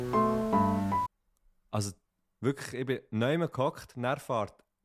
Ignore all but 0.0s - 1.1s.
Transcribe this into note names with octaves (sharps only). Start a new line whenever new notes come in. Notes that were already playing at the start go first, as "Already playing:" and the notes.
Already playing: B2
A3 C6
G2 B5
B5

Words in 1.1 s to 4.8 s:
also wirklich, ich bin neu gehockt, dann fährt